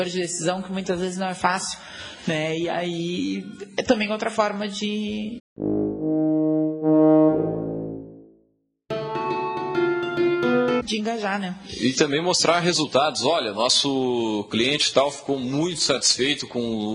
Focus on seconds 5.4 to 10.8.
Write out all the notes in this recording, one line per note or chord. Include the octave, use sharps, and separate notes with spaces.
G#1
D#3
D#3
A1
A3
F#4
F#4
F#4
F4
F5
F4
B3
A4